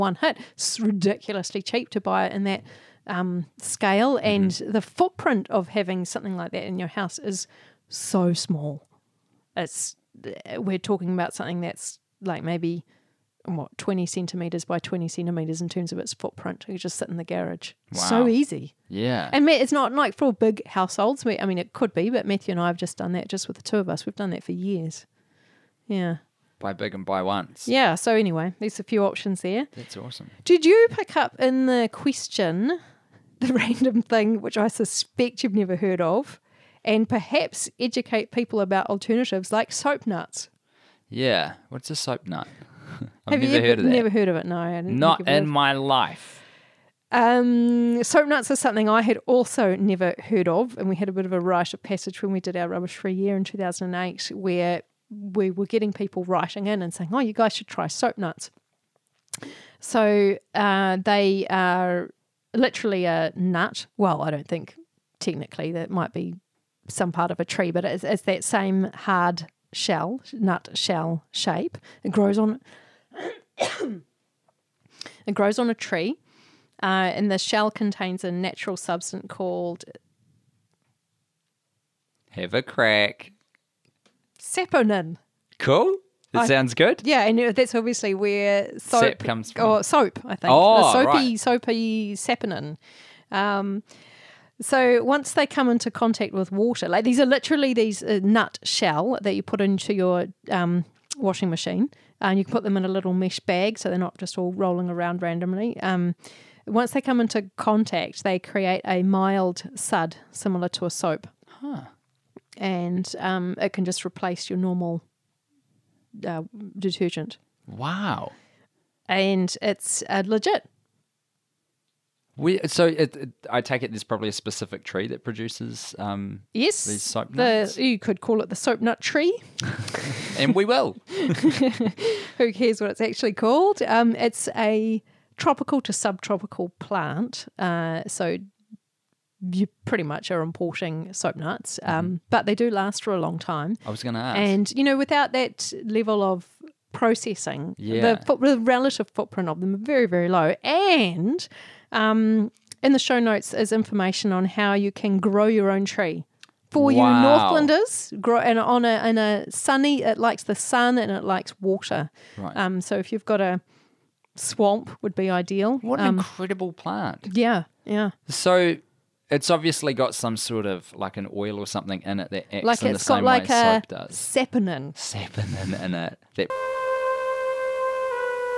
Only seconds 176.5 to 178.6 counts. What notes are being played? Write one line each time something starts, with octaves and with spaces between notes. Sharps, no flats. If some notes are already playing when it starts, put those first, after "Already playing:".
Already playing: C5
B4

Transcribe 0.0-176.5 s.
one hit. It's ridiculously cheap to buy it in that um, scale, and the footprint of having something like that in your house is so small. It's we're talking about something that's like maybe what twenty centimeters by twenty centimeters in terms of its footprint. You just sit in the garage. wow. So easy. Yeah. And it's not like for big households. I mean, it could be, but Matthew and I have just done that just with the two of us. We've done that for years. Yeah. buy big and buy once. Yeah. So anyway, there's a few options there. That's awesome. Did you pick up in the question the random thing which I suspect you've never heard of, and perhaps educate people about alternatives like soap nuts. Yeah. What's a soap nut? I've Have never you heard of that. Never heard of it? No, I didn't Not think you've heard in my life. Um, soap nuts is something I had also never heard of, and we had a bit of a rite of passage when we did our rubbish free year in 2008, where we were getting people writing in and saying, "Oh, you guys should try soap nuts." So uh, they are literally a nut. Well, I don't think technically that might be some part of a tree, but it's, it's that same hard shell, nut shell shape. It grows on. it grows on a tree. Uh, and the shell contains a natural substance called Have a crack. saponin. Cool. That I- sounds good. Yeah, and that's obviously where soap Sap comes from. Or soap, I think. Oh, the soapy, right. soapy saponin. Um, so once they come into contact with water, like these are literally these uh, nut shell that you put into your um, washing machine, and you can put them in a little mesh bag so they're not just all rolling around randomly. Um, once they come into contact, they create a mild sud similar to a soap, and um, it can just replace your normal uh, detergent Wow. and it's uh, legit. We, so it, it, I take it there's probably a specific tree that produces, um, Yes, These soap the nuts. you could call it the soap nut tree. and we will. Who cares what it's actually called? Um, it's a tropical to subtropical plant. Uh, so you pretty much are importing soap nuts, um, but they do last for a long time. I was going to ask. And you know, without that level of processing, Yeah. the, foot, the relative footprint of them are very, very low. And um, in the show notes is information on how you can grow your own tree. For you Northlanders, grow and on a in a sunny, it likes the sun and it likes water. Right. Um, so if you've got a swamp, would be ideal. what an Um, incredible plant. yeah, yeah. So it's obviously got some sort of like an oil or something in it that acts Like in the same like way a soap does. saponin. Saponin in it that